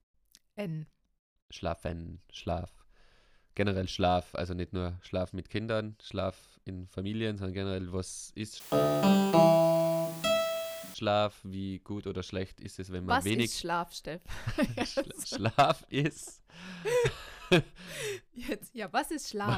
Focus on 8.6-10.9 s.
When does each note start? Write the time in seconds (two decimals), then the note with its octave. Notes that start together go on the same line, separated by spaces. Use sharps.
8.72 D2
9.03 G3
9.33 E3
10.24 E5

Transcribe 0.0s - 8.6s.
N. Schlafen, Schlaf. Generell Schlaf, also nicht nur Schlaf mit Kindern, Schlaf in Familien, sondern generell, was ist